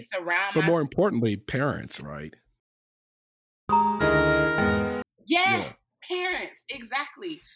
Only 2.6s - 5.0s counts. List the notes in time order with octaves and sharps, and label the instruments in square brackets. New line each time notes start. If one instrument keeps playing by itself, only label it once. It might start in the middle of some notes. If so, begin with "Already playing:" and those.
[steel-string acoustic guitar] G#3 G4 [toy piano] A#5 C#6 D#6
[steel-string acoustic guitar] D2 D3 D#5 [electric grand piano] D#3 E4 G#4 [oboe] A#4
[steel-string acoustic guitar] E2 G#2 [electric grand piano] G#3 B3 [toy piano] D#5 G5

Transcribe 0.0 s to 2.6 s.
me surround But more importantly, parents, right?